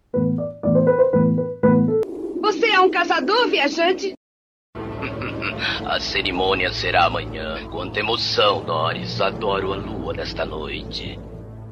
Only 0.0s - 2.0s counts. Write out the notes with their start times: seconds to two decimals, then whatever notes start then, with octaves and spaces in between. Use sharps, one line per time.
0.13 A2 E3 B3 B4
0.38 D5
0.63 A2 E3 B3 D5
0.75 C5
0.87 B4
0.98 C5
1.13 A2 E3 B3 B4
1.38 B4
1.63 A2 E3 B3 B4
1.88 A4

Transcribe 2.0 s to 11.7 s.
Você é um caçador, viajante? A cerimônia será amanhã. Quanta emoção, Doris. Adoro a lua desta noite.